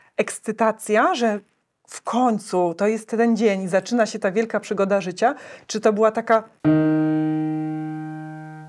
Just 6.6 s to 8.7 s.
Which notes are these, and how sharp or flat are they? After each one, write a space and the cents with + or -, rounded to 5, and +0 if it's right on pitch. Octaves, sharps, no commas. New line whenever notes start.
D#3 +0 D#5 +0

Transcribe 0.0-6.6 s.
ekscytacja, że w końcu to jest ten dzień i zaczyna się ta wielka przygoda życia, czy to była taka,